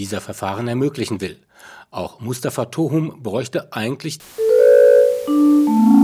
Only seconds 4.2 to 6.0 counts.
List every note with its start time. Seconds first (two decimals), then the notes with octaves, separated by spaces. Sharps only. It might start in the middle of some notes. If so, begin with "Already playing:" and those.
4.38 A4
4.49 B4
4.59 C#5
5.28 D4
5.67 A3
5.77 B3
5.86 C#4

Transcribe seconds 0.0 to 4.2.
Visaverfahren ermöglichen will. Auch Mustafa Tohum bräuchte eigentlich